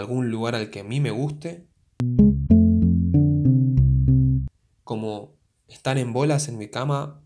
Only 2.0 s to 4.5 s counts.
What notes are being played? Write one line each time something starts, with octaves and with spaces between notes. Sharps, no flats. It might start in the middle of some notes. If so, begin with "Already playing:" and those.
Already playing: B2
C#2 G#3
F2 A3
F2
D3
C3
C2
C3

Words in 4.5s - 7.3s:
como estar en bolas en mi cama